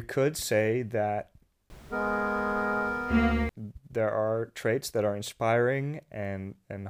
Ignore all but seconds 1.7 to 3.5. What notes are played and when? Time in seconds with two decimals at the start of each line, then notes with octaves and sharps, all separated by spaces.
1.91 G#3 B3 A#4
3.10 D2 A#3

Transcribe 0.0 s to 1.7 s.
could say that